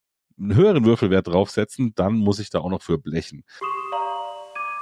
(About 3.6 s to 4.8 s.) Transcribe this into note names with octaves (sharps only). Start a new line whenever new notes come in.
G4 C6 C#6 D#6 E7
D5 F5 A#5 F#7
D6 G#6 D#7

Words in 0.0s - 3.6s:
einen höheren Würfelwert draufsetzen, dann muss ich da auch noch für blechen.